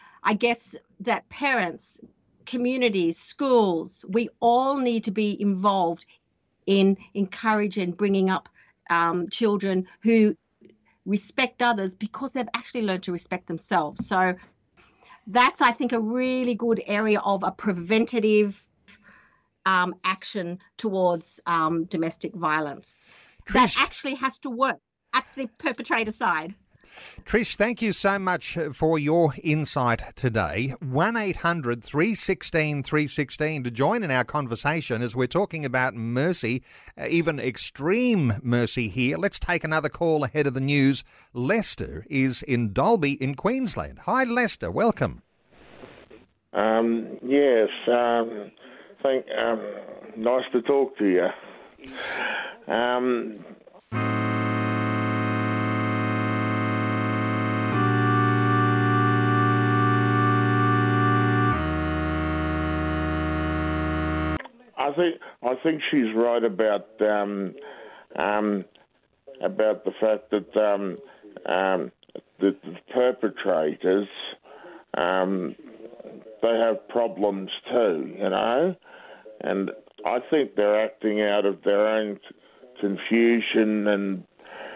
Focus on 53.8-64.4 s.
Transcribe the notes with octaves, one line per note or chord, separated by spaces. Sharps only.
A2 F#3 C4 D#4
A#2 G3 D4 F#4
D#2 D#3 F#3